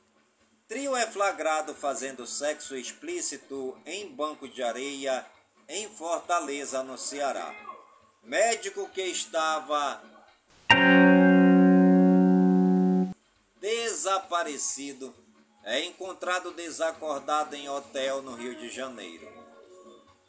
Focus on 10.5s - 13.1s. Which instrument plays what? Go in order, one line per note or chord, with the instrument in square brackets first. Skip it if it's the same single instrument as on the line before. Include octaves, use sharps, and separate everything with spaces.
[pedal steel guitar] F#3 C#4 C5 G5 A#5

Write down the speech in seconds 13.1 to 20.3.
desaparecido é encontrado desacordado em hotel no Rio de Janeiro.